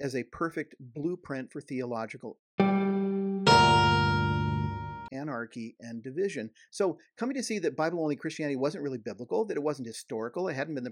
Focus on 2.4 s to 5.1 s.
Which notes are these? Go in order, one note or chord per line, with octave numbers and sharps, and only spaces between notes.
G3
D2 G2 A#2 A#4